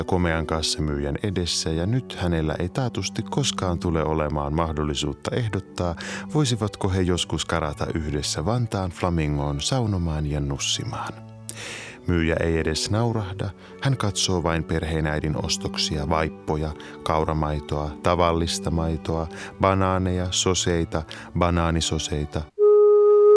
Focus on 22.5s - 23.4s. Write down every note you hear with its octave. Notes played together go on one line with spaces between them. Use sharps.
G#4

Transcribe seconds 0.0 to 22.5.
komean kassamyyjän edessä ja nyt hänellä ei taatusti koskaan tule olemaan mahdollisuutta ehdottaa, voisivatko he joskus karata yhdessä Vantaan Flamingoon saunomaan ja nussimaan. Myyjä ei edes naurahda, hän katsoo vain perheenäidin ostoksia, vaippoja, kauramaitoa, tavallista maitoa, banaaneja, soseita, banaanisoseita,